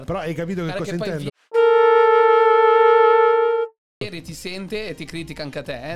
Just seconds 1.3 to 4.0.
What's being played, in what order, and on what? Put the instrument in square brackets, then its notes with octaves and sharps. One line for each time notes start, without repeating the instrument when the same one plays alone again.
[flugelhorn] A4 [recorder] A#4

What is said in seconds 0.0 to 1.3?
però hai capito che Guarda cosa che poi intendo?